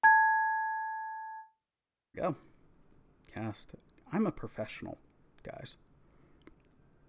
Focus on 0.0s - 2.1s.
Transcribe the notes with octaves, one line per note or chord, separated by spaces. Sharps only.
A5 G#6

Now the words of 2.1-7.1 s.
go. Cast. I'm a professional, guys.